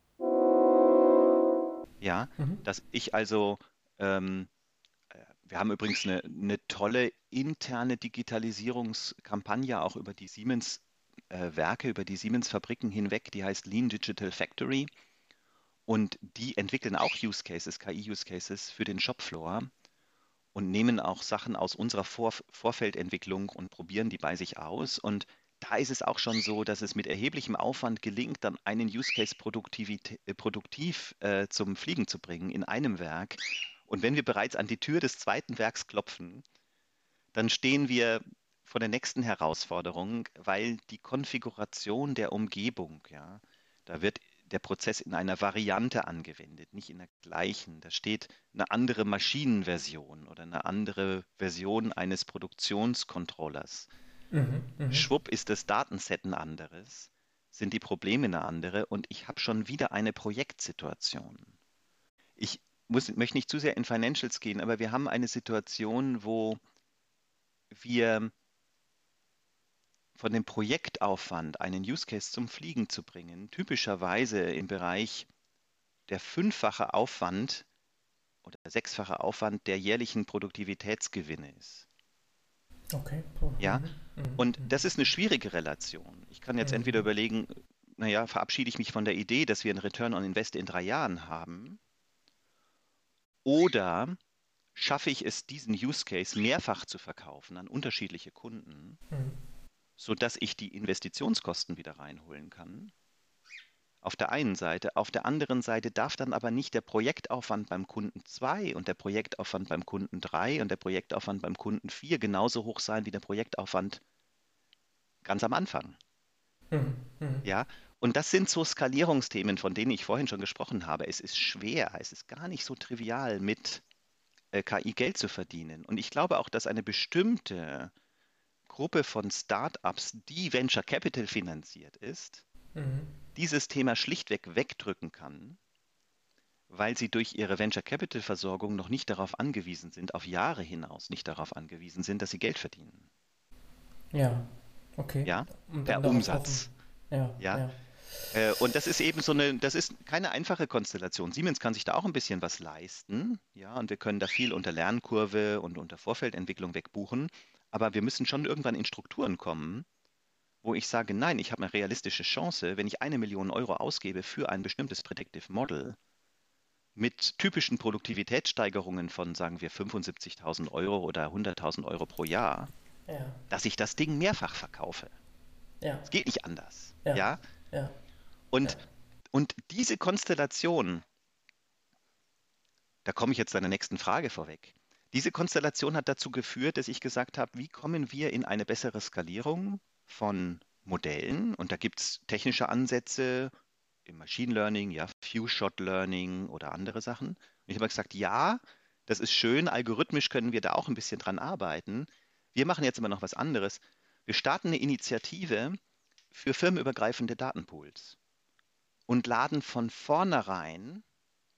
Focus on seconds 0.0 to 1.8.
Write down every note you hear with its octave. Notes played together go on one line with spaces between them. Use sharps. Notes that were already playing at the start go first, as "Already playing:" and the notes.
B3 C#4 D#4 E4 F#4 C5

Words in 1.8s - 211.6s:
Ja, mhm. dass ich also ähm, äh, wir haben übrigens eine, eine, tolle interne Digitalisierungskampagne auch über die Siemens äh, Werke, über die Siemens Fabriken hinweg, die heißt Lean Digital Factory. Und die entwickeln auch Use Cases, KI-Use Cases für den Shopfloor und nehmen auch Sachen aus unserer Vor Vorfeldentwicklung und probieren die bei sich aus. Und da ist es auch schon so, dass es mit erheblichem Aufwand gelingt, dann einen Use Case äh, produktiv äh, zum Fliegen zu bringen in einem Werk und wenn wir bereits an die Tür des zweiten Werks klopfen, dann stehen wir vor der nächsten Herausforderung, weil die Konfiguration der Umgebung, ja, da wird der Prozess in einer Variante angewendet, nicht in der gleichen. Da steht eine andere Maschinenversion oder eine andere Version eines Produktionscontrollers. Mhm, mh. Schwupp ist das Datenset ein anderes, sind die Probleme eine andere und ich habe schon wieder eine Projektsituation. Ich muss, möchte nicht zu sehr in Financials gehen, aber wir haben eine Situation, wo wir von dem Projektaufwand, einen Use Case zum Fliegen zu bringen, typischerweise im Bereich der fünffache Aufwand oder sechsfache Aufwand der jährlichen Produktivitätsgewinne ist. Okay. Ja, mhm. und das ist eine schwierige Relation. Ich kann jetzt mhm. entweder überlegen, naja, verabschiede ich mich von der Idee, dass wir einen Return on Invest in drei Jahren haben, oder schaffe ich es, diesen Use Case mehrfach zu verkaufen an unterschiedliche Kunden, mhm. Sodass ich die Investitionskosten wieder reinholen kann auf der einen Seite. Auf der anderen Seite darf dann aber nicht der Projektaufwand beim Kunden 2 und der Projektaufwand beim Kunden 3 und der Projektaufwand beim Kunden 4 genauso hoch sein wie der Projektaufwand ganz am Anfang. Mhm. Mhm. Ja, und das sind so Skalierungsthemen, von denen ich vorhin schon gesprochen habe. Es ist schwer, es ist gar nicht so trivial, mit äh, KI Geld zu verdienen. Und ich glaube auch, dass eine bestimmte Gruppe von Startups, die Venture Capital finanziert ist, mhm. dieses Thema schlichtweg wegdrücken kann, weil sie durch ihre Venture Capital Versorgung noch nicht darauf angewiesen sind, auf Jahre hinaus nicht darauf angewiesen sind, dass sie Geld verdienen. Ja, okay. Ja, per Umsatz. Ja, ja. ja. Äh, und das ist eben so eine, das ist keine einfache Konstellation. Siemens kann sich da auch ein bisschen was leisten, ja, und wir können da viel unter Lernkurve und unter Vorfeldentwicklung wegbuchen. Aber wir müssen schon irgendwann in Strukturen kommen, wo ich sage, nein, ich habe eine realistische Chance, wenn ich eine Million Euro ausgebe für ein bestimmtes Predictive Model mit typischen Produktivitätssteigerungen von, sagen wir, 75.000 Euro oder 100.000 Euro pro Jahr, ja. dass ich das Ding mehrfach verkaufe. Ja. Es geht nicht anders. Ja. ja? ja. Und, und diese Konstellation, da komme ich jetzt deiner nächsten Frage vorweg. Diese Konstellation hat dazu geführt, dass ich gesagt habe, wie kommen wir in eine bessere Skalierung von Modellen und da gibt es technische Ansätze im Machine Learning, ja, Few-Shot Learning oder andere Sachen. Und ich habe gesagt, ja, das ist schön, algorithmisch können wir da auch ein bisschen dran arbeiten. Wir machen jetzt immer noch was anderes. Wir starten eine Initiative für firmenübergreifende Datenpools und laden von vornherein